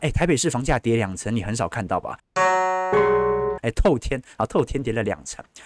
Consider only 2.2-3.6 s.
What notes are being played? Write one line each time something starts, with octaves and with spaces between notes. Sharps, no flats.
F#3
B1 G3 G#4 C6 C#6